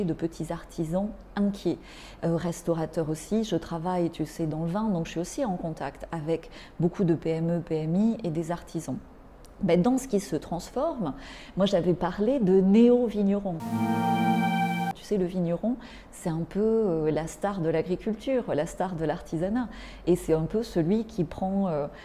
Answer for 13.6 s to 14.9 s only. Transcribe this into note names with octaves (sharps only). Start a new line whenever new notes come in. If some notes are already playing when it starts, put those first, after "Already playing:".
Already playing: A2 F3 A#3
G5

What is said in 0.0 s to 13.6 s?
de petits artisans inquiets, euh, restaurateurs aussi, je travaille, tu sais, dans le vin, donc je suis aussi en contact avec beaucoup de PME, PMI et des artisans. Ben, dans ce qui se transforme, moi j'avais parlé de néo-vigneron.